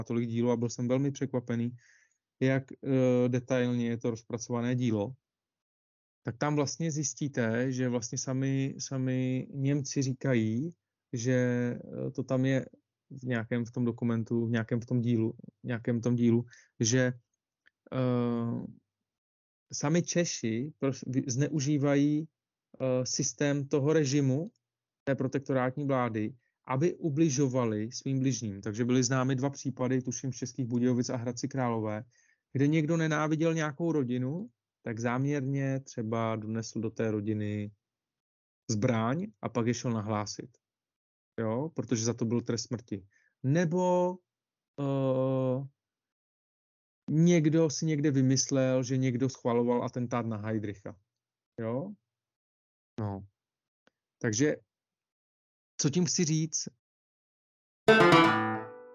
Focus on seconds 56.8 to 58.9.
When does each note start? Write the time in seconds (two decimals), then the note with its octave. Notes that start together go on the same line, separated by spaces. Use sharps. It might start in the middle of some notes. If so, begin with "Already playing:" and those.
57.88 A3
58.00 F3
58.12 E3
58.24 A2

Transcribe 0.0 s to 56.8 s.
tolik dílů a byl jsem velmi překvapený, jak uh, detailně je to rozpracované dílo. Tak tam vlastně zjistíte, že vlastně sami, sami Němci říkají, že eh, to tam je v nějakém v tom dokumentu, v nějakém v tom dílu, v nějakém tom dílu, že uh, sami Češi zneužívají uh, systém toho režimu, té protektorátní vlády, aby ubližovali svým bližním. Takže byly známy dva případy, tuším v Českých Budějovic a Hradci Králové, kde někdo nenáviděl nějakou rodinu, tak záměrně třeba donesl do té rodiny zbraň a pak je šel nahlásit. Jo, protože za to byl trest smrti. Nebo uh, někdo si někde vymyslel, že někdo schvaloval atentát na Heidricha. Jo? No. Takže co tím chci říct?